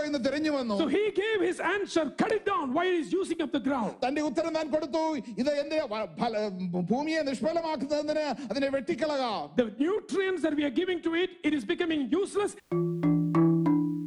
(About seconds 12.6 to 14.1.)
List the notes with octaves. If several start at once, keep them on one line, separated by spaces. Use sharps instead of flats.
E3 F4
E3 D4
E3 E4
D4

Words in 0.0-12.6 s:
എന്ന് തിരഞ്ഞു വന്നു So he gave his answer, cut it down while he's using up the ground. തന്റെ ഉത്തരം താൻ കൊടുത്തു ഇത് എന്റെ വ- ഫല- ഭൂമിയെ നിഷ്ഫലമാക്കുന്നതിന് അതിനെ വെട്ടിക്കളക The nutrients that we are giving to it, it is becoming useless.